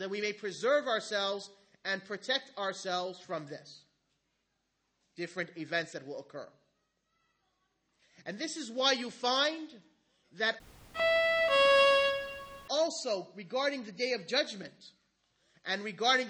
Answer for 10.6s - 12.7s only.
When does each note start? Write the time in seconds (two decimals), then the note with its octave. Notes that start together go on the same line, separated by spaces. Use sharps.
10.96 E5
11.50 C#5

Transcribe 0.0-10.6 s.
that we may preserve ourselves and protect ourselves from this different events that will occur. And this is why you find that